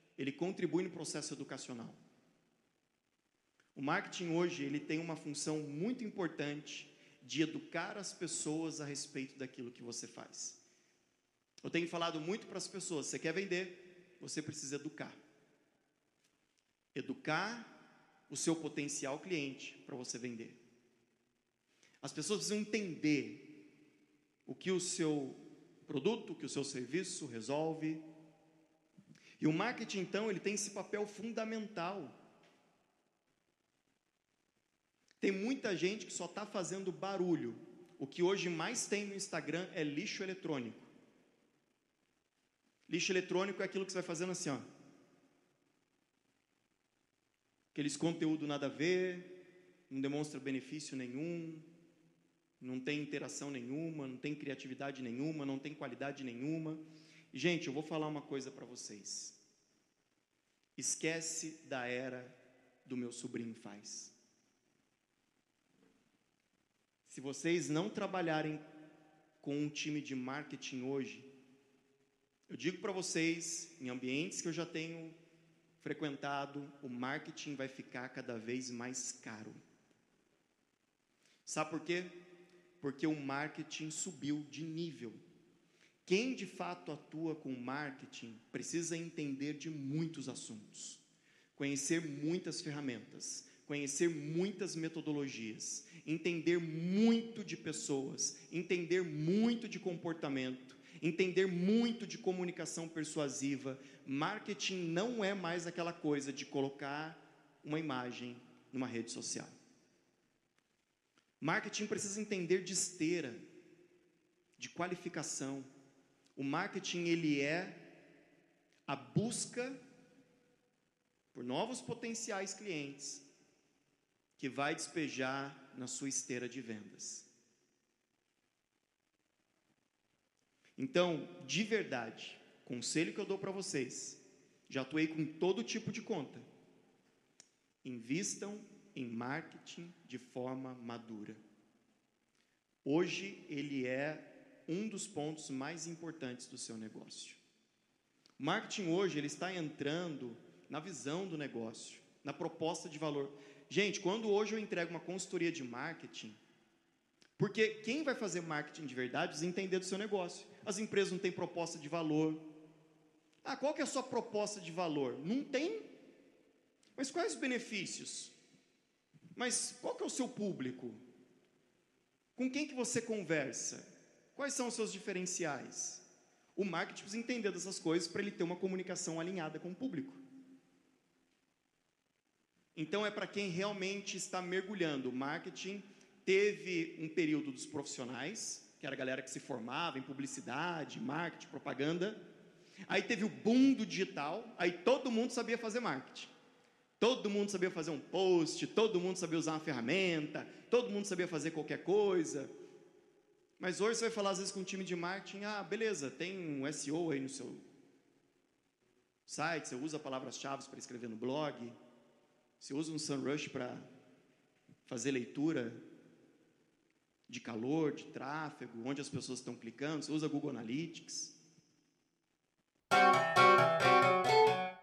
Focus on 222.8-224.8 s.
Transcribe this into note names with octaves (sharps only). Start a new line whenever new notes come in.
G3 C4 F#4
E3
G3 C4 F#4
E3
G3 C4 F#4
F#3
B3 E4 A4
F#3